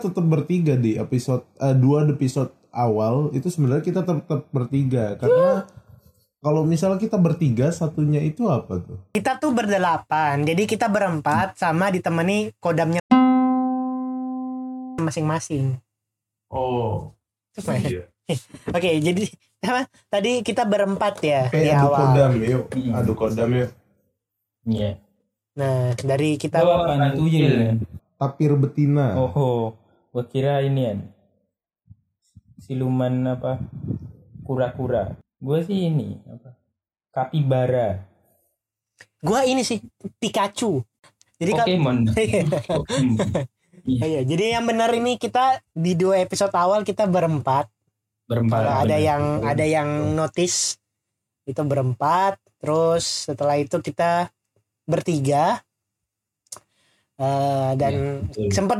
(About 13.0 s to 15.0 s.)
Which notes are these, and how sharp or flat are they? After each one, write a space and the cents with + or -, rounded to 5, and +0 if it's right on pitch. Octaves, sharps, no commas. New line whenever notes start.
C4 -30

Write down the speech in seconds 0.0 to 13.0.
tetap bertiga di episode eh, dua episode awal itu sebenarnya kita tetap bertiga karena kalau misalnya kita bertiga satunya itu apa tuh? kita tuh berdelapan jadi kita berempat sama ditemani kodamnya